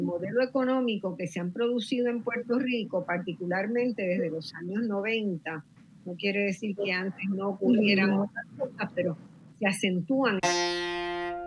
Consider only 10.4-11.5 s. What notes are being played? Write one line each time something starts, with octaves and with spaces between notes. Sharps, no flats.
F3